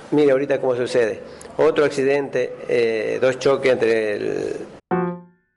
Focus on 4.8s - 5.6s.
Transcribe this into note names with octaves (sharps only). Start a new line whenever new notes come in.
F3 F#4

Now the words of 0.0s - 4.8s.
mire ahorita cómo sucede. Otro accidente, eh, dos choques entre el